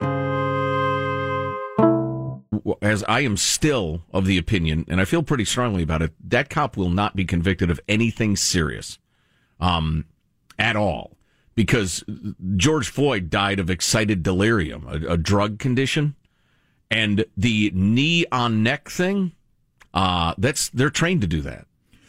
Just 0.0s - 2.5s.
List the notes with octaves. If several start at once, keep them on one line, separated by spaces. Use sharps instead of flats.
G2 C#3 G#4 C5
C2 A3 E4